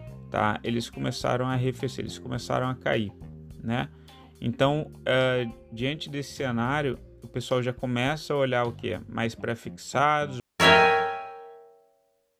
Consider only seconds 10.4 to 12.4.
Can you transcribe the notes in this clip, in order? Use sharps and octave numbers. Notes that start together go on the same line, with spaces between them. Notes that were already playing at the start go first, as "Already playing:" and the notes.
A#4 C#5 E5 G5 G#5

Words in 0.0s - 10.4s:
tá? Eles começaram a arrefecer, eles começaram a cair, né? Então, uh, diante desse cenário, o pessoal já começa a olhar o que mais pré-fixados,